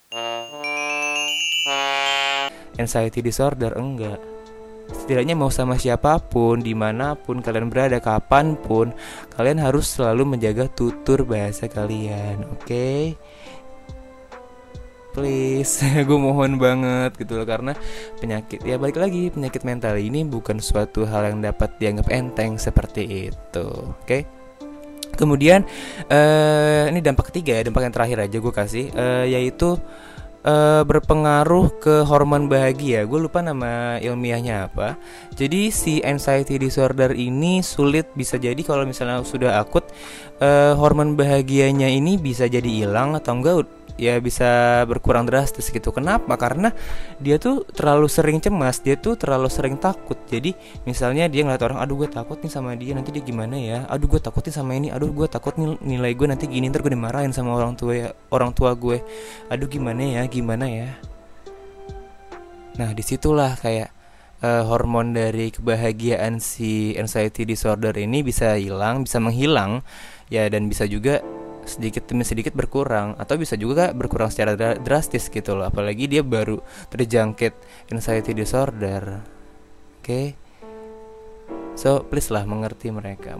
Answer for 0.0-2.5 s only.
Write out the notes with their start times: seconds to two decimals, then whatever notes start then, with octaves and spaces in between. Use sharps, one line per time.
0.12 A#2 F7
0.51 D3
0.64 D7
0.77 D#7
0.90 E7
1.02 E7
1.16 F7
1.28 F#7
1.40 F7
1.52 F#7
1.67 C#3
2.06 G7